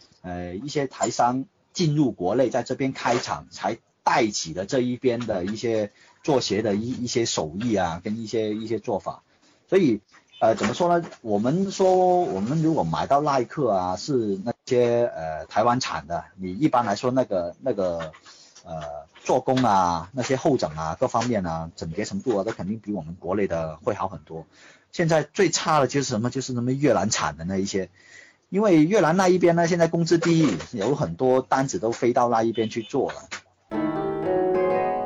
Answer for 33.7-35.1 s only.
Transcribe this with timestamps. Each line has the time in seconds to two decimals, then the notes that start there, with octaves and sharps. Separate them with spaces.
33.71 D#3 A3 E4
33.95 G4
34.22 E3 F#3
34.54 G#4 C5 C#5
34.70 B3 D#5